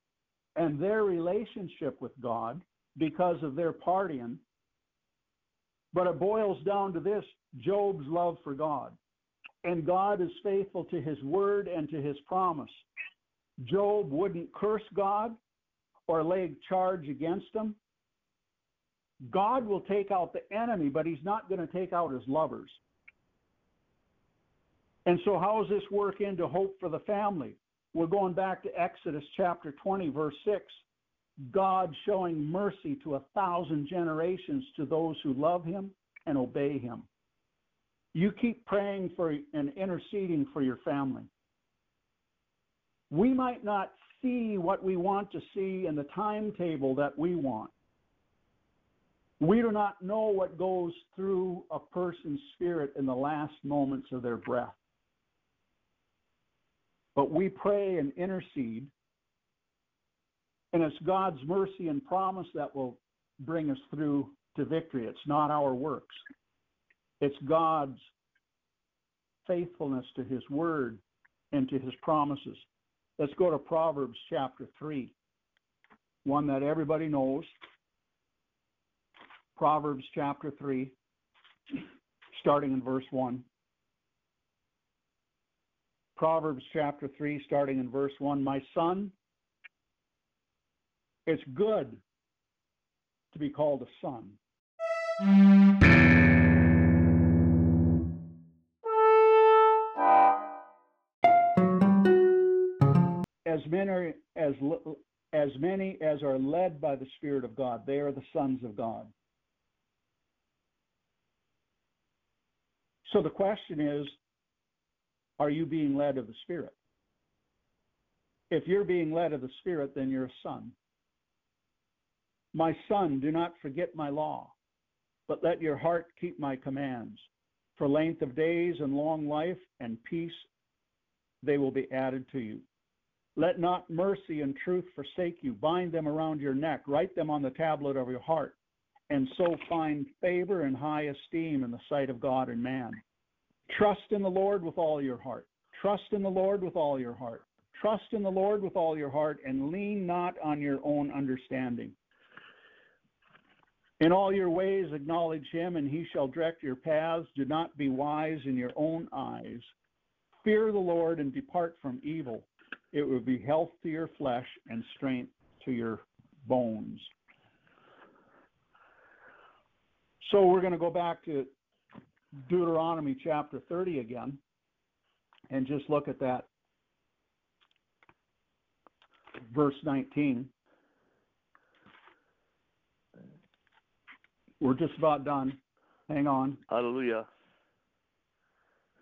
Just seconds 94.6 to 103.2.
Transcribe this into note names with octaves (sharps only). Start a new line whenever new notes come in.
E5
G3
E2 G2 C#3
A4
G#3 D4 F4 B4 D#5 G5
F5
F#3
G3
F#4
C#3
F3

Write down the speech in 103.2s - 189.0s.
As many as, as many as are led by the Spirit of God, they are the sons of God. So the question is are you being led of the Spirit? If you're being led of the Spirit, then you're a son. My son, do not forget my law, but let your heart keep my commands. For length of days and long life and peace they will be added to you. Let not mercy and truth forsake you. Bind them around your neck, write them on the tablet of your heart and so find favor and high esteem in the sight of God and man. Trust in the Lord with all your heart. Trust in the Lord with all your heart. Trust in the Lord with all your heart and lean not on your own understanding. In all your ways acknowledge him, and he shall direct your paths. Do not be wise in your own eyes. Fear the Lord and depart from evil. It will be health to your flesh and strength to your bones. So we're going to go back to Deuteronomy chapter 30 again and just look at that verse 19. We're just about done. Hang on. Hallelujah.